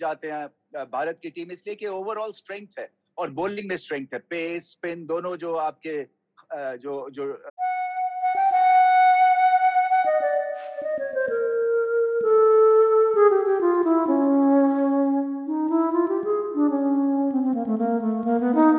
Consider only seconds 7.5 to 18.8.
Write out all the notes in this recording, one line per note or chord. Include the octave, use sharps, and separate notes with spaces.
F#5
F#5
G5
F#5
F#5
D#5
D5
D5
D#5
C#5
C5
A#4
A4
G#4
G4
G4
F4
E4
C#4
D#4
E4
F4
G4
G#4
D4
C#4
C4
C4
A#3
A3
A#3
A3
A#3
B3
D#4